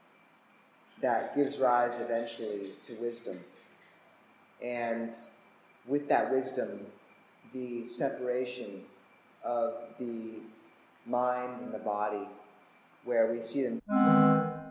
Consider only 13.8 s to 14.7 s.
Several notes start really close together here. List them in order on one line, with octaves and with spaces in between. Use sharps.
G#3 C4 B3 E3 D#3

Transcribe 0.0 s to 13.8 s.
that gives rise eventually to wisdom. And with that wisdom, the separation of the mind and the body, where we see them